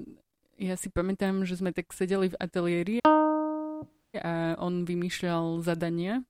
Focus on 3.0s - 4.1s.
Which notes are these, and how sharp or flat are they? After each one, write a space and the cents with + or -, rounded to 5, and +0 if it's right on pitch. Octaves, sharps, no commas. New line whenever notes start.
D#4 -15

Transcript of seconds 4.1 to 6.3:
a on vymýšľal zadania